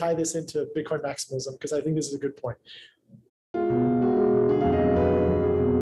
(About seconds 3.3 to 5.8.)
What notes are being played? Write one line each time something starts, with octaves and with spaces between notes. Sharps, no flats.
G#3 F4
B2
B2
G#3 F#4
G#3
B2
D3 G#4
F2 F5
D#5
F#3
F2 B4
D3
F2
F#3 G#4
B2